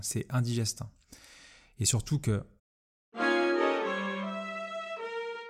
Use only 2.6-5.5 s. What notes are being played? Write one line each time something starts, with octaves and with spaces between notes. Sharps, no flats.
A#3 C#4 D#4 F4 F5 G#5
C#4 G4 A4 A#4 D#5
G3 C5 C#5
E5
A#4